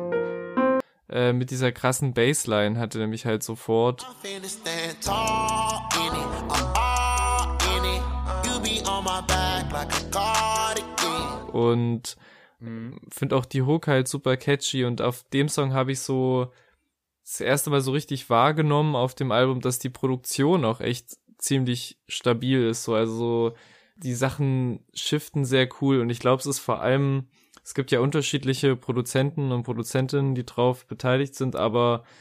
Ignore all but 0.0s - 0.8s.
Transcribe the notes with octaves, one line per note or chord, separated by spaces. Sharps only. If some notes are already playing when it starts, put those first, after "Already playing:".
Already playing: F3
A#4
C4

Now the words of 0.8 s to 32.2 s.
äh, mit dieser krassen Bassline hatte er mich halt sofort. Und mhm. finde auch die Hook halt super catchy und auf dem Song habe ich so das erste Mal so richtig wahrgenommen auf dem Album, dass die Produktion auch echt ziemlich stabil ist. So, also so, die Sachen shiften sehr cool und ich glaube, es ist vor allem, es gibt ja unterschiedliche Produzenten und Produzentinnen, die drauf beteiligt sind, aber